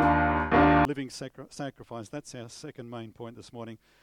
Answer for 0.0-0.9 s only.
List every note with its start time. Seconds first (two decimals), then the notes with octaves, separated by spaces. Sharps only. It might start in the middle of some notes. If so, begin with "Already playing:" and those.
Already playing: D#2 D#3 A#3 D4 F4
0.52 D#2 D#3 A#3 D4 F4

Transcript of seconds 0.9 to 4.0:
living sacri- sacrifice. That's our second main point this morning.